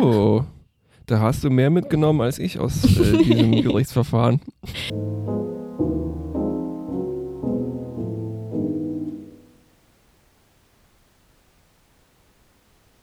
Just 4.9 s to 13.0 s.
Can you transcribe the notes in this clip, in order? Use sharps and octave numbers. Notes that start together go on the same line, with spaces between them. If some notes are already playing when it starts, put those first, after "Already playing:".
Already playing: G#2 E3 A3
F3 G#3 B3
D#2 C#3 E3
F3 G#3 C4 D#4
C#2 C#3 F#3
E2 B2 G#3 C4
A2 F3 A3
G2 D#3 G#3 B3 E4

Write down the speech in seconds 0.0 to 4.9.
Oh, da hast du mehr mitgenommen als ich aus äh, diesem Gerichtsverfahren.